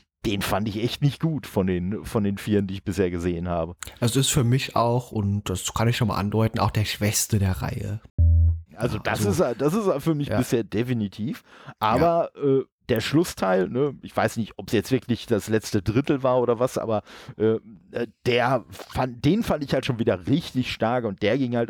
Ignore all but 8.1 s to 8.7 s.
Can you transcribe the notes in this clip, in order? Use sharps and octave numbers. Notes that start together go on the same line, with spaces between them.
E2